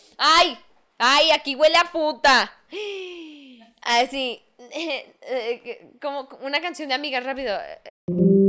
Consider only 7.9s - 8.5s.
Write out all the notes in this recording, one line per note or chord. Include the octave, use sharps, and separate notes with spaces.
F3
G3